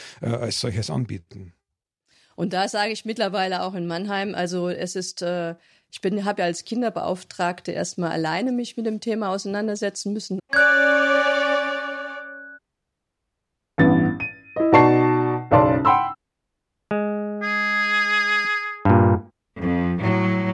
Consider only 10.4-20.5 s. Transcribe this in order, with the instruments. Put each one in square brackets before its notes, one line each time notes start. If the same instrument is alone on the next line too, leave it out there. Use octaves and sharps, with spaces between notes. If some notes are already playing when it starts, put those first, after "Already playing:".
[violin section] C#4 C#5 D5 [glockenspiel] F#6 G#6
[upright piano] A1 G2 E3 B3 A6
D#7
E4 D#5
B2 D#4 D5 A5 C#6 C7
F#1 B1 C#3 D5 A5 C6
F#5 G5 B5 C6 E6
[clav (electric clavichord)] G#3
[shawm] G#4
[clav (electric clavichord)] G2 A#2
[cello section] F2
A2 F#3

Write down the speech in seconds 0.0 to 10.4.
äh, als solches anbieten. Und da sage ich mittlerweile auch in Mannheim, also es ist äh, ich bin, habe ja als Kinderbeauftragte erstmal alleine mich mit dem Thema auseinandersetzen müssen.